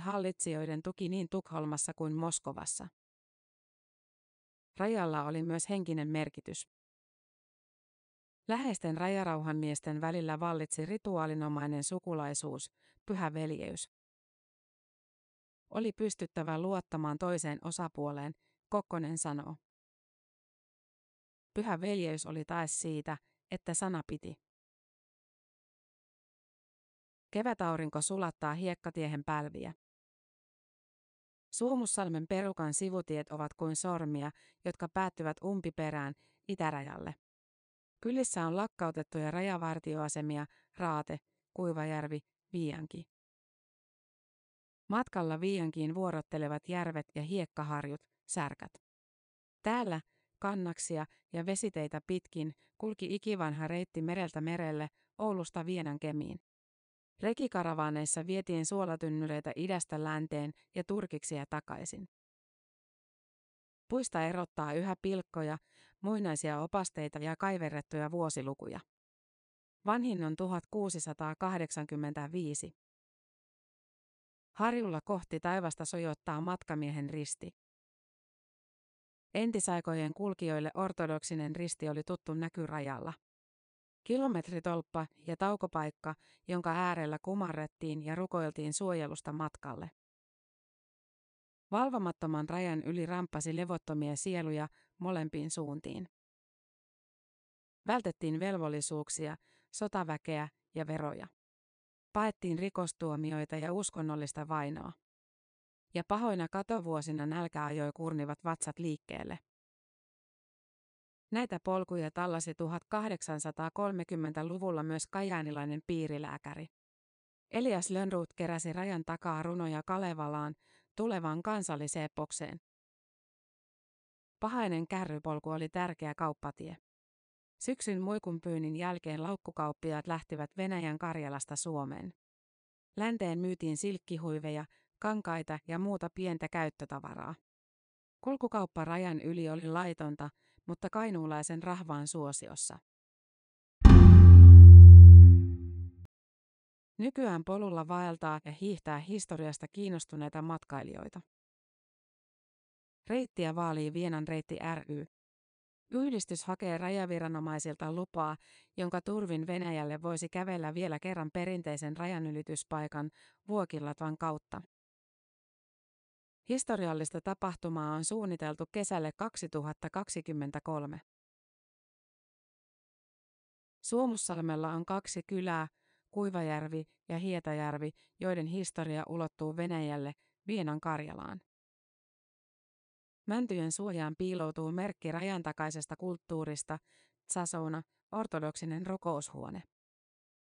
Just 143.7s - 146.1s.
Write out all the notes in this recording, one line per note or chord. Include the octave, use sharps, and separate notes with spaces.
F2 C4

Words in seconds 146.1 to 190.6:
Nykyään polulla vaeltaa ja hiihtää historiasta kiinnostuneita matkailijoita. Reittiä vaalii Vienan reitti ry. Yhdistys hakee rajaviranomaisilta lupaa, jonka turvin Venäjälle voisi kävellä vielä kerran perinteisen rajanylityspaikan Vuokilatvan kautta. Historiallista tapahtumaa on suunniteltu kesälle 2023. Suomussalmella on kaksi kylää, Kuivajärvi ja Hietajärvi, joiden historia ulottuu Venäjälle, Vienan Karjalaan. Mäntyjen suojaan piiloutuu merkki rajantakaisesta kulttuurista, tsasona, ortodoksinen rukoushuone.